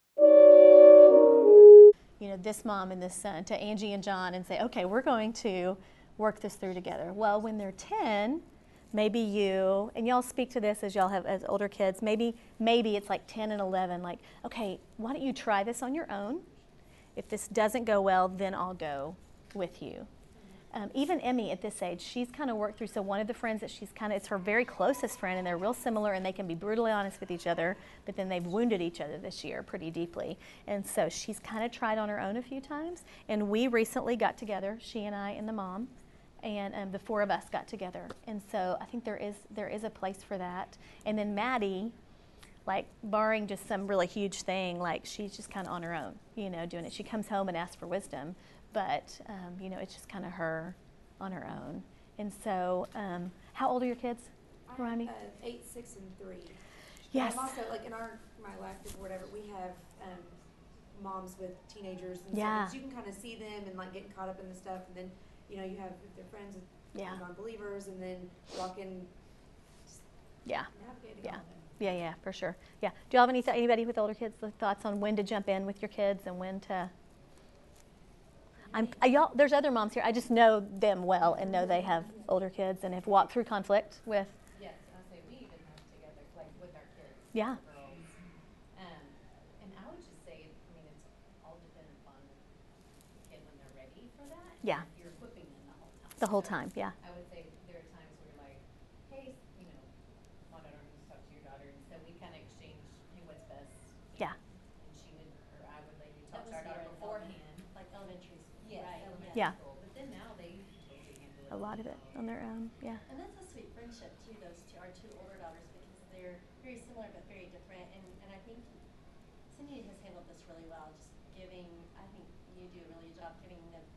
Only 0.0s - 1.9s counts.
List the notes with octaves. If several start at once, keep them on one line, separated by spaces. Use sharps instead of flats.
D#4 F#4 C#5 D5
C#4 D#4 A#4
G#4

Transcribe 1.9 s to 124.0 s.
you know, this mom and this son, to Angie and John, and say, okay, we're going to work this through together. Well, when they're 10, maybe you and y'all speak to this as y'all have as older kids maybe maybe it's like 10 and 11 like okay why don't you try this on your own if this doesn't go well then i'll go with you um, even emmy at this age she's kind of worked through so one of the friends that she's kind of it's her very closest friend and they're real similar and they can be brutally honest with each other but then they've wounded each other this year pretty deeply and so she's kind of tried on her own a few times and we recently got together she and i and the mom and um, the four of us got together. And so I think there is there is a place for that. And then Maddie, like barring just some really huge thing, like she's just kind of on her own, you know, doing it. She comes home and asks for wisdom, but um, you know, it's just kind of her on her own. And so, um, how old are your kids? I Remind me. have, uh, eight, six, and three. Yes. I'm also like in our my life group or whatever we have um, moms with teenagers and Yeah. So you can kind of see them and like getting caught up in the stuff, and then you know you have their friends with Yeah. non-believers, and then walking. Yeah. Yeah. Yeah, yeah, for sure. Yeah. Do y'all have any th- anybody with older kids thoughts on when to jump in with your kids and when to? I'm I, y'all. There's other moms here. I just know them well and know they have older kids and have walked through conflict with. Yes, I say we even have together, like with our kids. Yeah. Girls. Um, and I would just say, I mean, it's all dependent upon the kid when they're ready for that. Yeah. You're equipping them the whole time. The whole time, yeah. I would say there are times where you're like, hey, you know, why don't you talk to your daughter? And so we kind of exchange, hey, what's best? Yeah. And she would, or I would maybe talk That to was our daughter here in beforehand. Like elementary school. Yes, Yeah. school. But then now they handle. A lot of it on their own. Yeah. And that's a sweet friendship too, those two, our two older daughters, because they're very similar but very different. And, and I think Cindy has handled this really well, just giving, I think you do a really good job giving the,